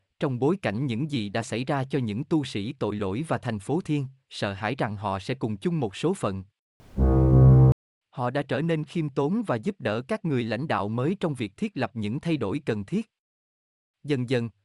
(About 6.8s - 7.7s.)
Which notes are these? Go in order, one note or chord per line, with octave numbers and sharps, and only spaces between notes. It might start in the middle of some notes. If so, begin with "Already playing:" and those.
C2
C2